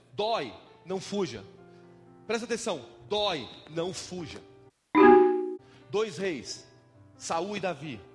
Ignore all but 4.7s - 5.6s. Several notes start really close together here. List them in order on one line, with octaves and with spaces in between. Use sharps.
D#4 G4 F#4 B3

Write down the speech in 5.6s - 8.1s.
Dois reis, Saul e Davi.